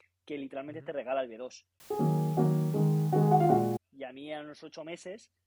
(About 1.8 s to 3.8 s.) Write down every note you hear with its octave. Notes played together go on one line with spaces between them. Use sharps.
G#4
D#3 F#3 A#3
D#3 F#3 A#3 F#4
D#3 G#3
D#3 G#3 F#4
G#4
F#4 F#5
F4 F5
A#2 G#3 F#4 F#5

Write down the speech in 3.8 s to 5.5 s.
Y a mí en los ocho meses